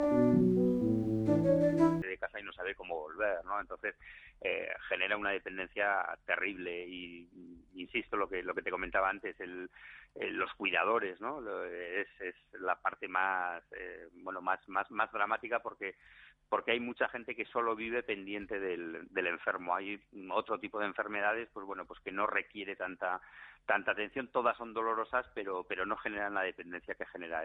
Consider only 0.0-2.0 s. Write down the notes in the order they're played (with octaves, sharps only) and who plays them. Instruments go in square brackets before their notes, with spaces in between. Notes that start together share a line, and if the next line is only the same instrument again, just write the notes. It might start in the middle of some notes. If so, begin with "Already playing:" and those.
Already playing: [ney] D4
[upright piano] B2
F#3
B3
A2
A2
[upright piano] E3 [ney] D4
[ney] C#5
[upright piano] D4
[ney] D5
[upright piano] E3
[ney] E4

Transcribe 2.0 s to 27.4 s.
de casa y no sabe cómo volver, ¿no? Entonces eh, genera una dependencia terrible y insisto lo que lo que te comentaba antes, el, los cuidadores, ¿no? Es, es la parte más eh, bueno más más más dramática porque porque hay mucha gente que solo vive pendiente del, del enfermo. Hay otro tipo de enfermedades, pues bueno, pues que no requiere tanta tanta atención. Todas son dolorosas, pero pero no generan la dependencia que genera